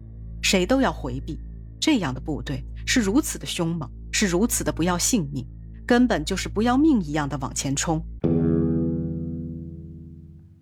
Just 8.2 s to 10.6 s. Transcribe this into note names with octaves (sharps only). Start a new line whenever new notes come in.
G1 E2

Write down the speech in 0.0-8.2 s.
谁都要回避。这样的部队是如此的凶猛，是如此的不要性命，根本就是不要命一样的往前冲。